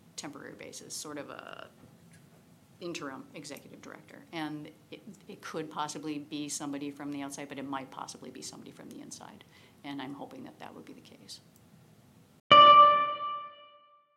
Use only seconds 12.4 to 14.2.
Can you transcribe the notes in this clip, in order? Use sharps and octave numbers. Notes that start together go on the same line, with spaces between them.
D5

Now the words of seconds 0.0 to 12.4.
temporary basis, sort of a interim executive director. And it, it could possibly be somebody from the outside, but it might possibly be somebody from the inside. And I'm hoping that that would be the case.